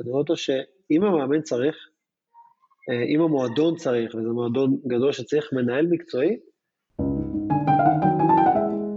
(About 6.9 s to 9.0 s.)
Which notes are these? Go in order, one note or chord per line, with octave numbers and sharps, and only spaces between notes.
C#2
G#2
G#2
D3 G#5
D3 G5
F5
D#3 F#5
F#3 G5
E3 G#5
A5
E3 G5
F#5
G#3 E5
G#3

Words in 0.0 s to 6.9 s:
אני רואה אותו שאם המאמן צריך, אה, אם המועדון צריך, וזה מועדון גדול שצריך מנהל מקצועי,